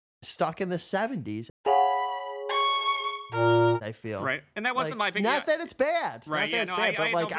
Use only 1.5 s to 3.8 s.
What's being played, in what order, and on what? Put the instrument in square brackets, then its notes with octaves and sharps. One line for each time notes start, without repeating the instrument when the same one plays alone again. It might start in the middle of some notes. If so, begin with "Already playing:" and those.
[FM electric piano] G#4 C#5 [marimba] F5 F#5 [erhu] B5
[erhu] C#6
[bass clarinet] A#2 [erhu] A#4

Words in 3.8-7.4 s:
I feel right, and that wasn't Like, my big. Not yeah. that it's bad, Right, Not that yeah, it's no, bad, I- but I like don't